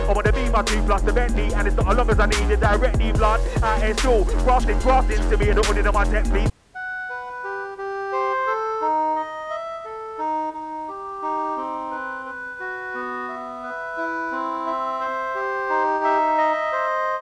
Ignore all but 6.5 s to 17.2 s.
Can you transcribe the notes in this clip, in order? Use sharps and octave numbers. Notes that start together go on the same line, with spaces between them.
F#5
B4
G4
G4
C5
A4
D#4
D#5
E5
A4
D#4
D#4
G4
D#4
C4
B4
B4
F#4
B3
E5
B4
E4
C4
E5
C5
G4
D#4
E5
D#5
C5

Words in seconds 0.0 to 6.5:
I wanna be my two plus the Bentley, and it's not as long as I need it directly, blood. Out here still, grafting, grafting to me in the hoodie of my tech please.